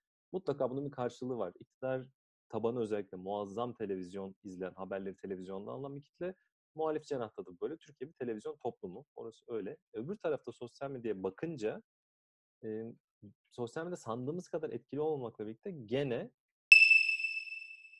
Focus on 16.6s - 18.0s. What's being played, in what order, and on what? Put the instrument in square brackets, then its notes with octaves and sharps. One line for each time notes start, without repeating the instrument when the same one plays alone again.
[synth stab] E7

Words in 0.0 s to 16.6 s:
mutlaka bunun bir karşılığı var. İktidar tabanı özellikle muazzam televizyon izleyen, haberleri televizyonda alan bir kitle. Muhalif cenahta da böyle. Türkiye bir televizyon toplumu. Orası öyle. Öbür tarafta sosyal medyaya bakınca e, sosyal medya sandığımız kadar etkili olmamakla birlikte gene